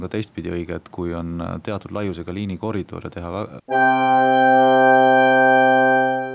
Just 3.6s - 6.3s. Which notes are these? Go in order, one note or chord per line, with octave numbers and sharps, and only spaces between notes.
C3 G5